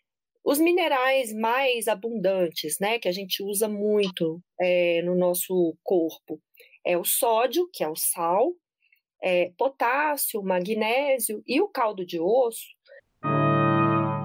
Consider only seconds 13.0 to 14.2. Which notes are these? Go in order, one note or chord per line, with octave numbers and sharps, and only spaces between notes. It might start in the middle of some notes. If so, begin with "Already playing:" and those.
A2 D3 G3 D#5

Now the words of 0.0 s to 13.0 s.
Os minerais mais abundantes, né, que a gente usa muito é, no nosso corpo, é o sódio, que é o sal, é, potássio, magnésio e o caldo de osso.